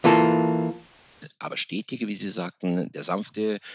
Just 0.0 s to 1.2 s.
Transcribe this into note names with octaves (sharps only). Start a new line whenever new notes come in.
E3 A#3 F4 A4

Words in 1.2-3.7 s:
aber stetige, wie Sie sagten, der sanfte,